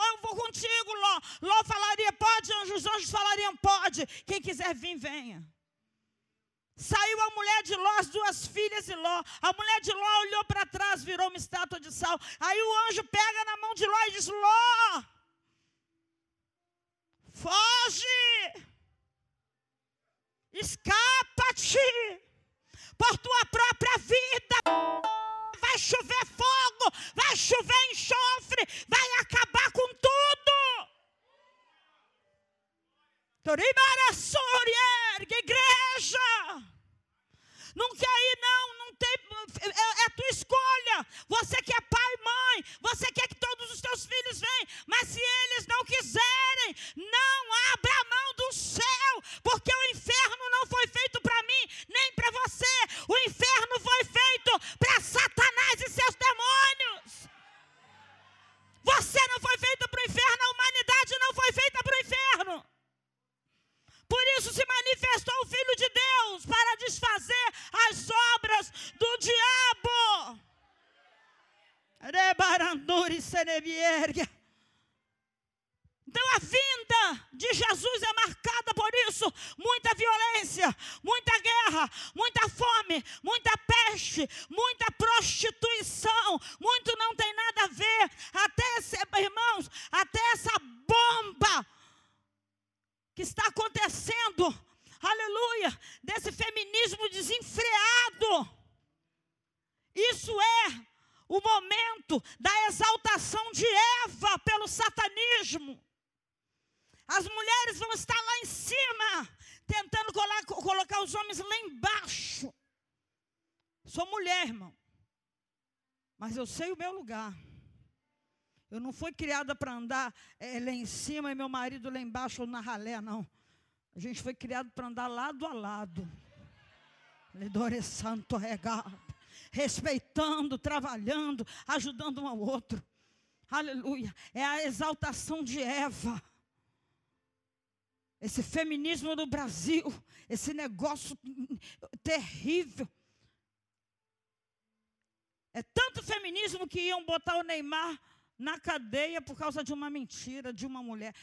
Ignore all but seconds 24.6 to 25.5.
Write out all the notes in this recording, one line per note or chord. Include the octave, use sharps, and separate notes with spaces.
D#3 G3 D#4 E4
A4